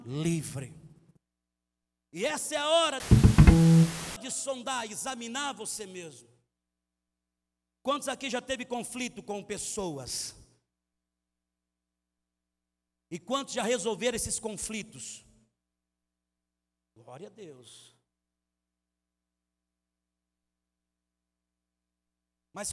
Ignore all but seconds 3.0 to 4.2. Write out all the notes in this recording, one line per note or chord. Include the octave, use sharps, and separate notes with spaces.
A2
A2
D#3
E3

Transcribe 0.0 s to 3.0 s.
livre. E essa é a hora